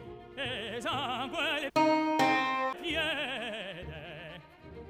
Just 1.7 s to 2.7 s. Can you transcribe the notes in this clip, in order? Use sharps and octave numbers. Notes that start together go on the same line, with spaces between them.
D#4
C4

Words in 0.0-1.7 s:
e sangue le